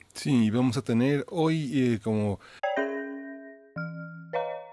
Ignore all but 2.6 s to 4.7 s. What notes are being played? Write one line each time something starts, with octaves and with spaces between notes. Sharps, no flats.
C#5 D5 G5 G#6
C#4 G#4 E5 G6 A#6
E3 F6
B4 C#5 D#5 F5 A#5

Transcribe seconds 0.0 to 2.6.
Sí, vamos a tener hoy, eh, como